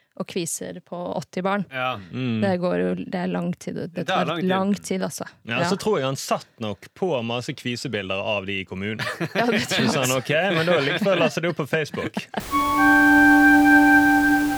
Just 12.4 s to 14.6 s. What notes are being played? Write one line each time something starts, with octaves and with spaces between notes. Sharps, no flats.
D4 C#6
G5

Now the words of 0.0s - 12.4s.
og kviser på 80 barn. Ja. Mm. Det går jo Det er lang tid. Det, Det tar det lang tid. lang tid, altså. Ja, Så tror jeg han satt nok på masse kvisebilder av de i kommunen. Ja, det tror jeg. Så han ok, men da likevel laster det opp på Facebook.